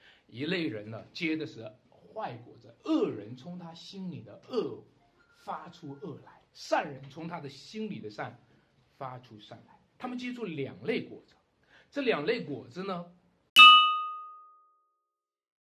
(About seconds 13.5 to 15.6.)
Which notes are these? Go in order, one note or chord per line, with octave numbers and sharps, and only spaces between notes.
D#6 E7 F#7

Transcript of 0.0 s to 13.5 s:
一类人呢结的是坏果子，恶人从他心里的恶发出恶来，善人从他的心里的善发出善来。他们结出两类果子，这两类果子呢？